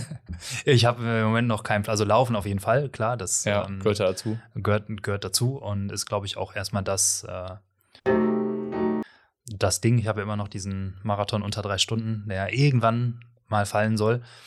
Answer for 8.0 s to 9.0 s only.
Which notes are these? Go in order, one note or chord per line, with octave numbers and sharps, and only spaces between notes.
C3 F#3 A3 D#4 G4
F#3 A3 D#4 G4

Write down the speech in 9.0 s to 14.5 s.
das Ding. Ich habe immer noch diesen Marathon unter drei Stunden, der irgendwann mal fallen soll.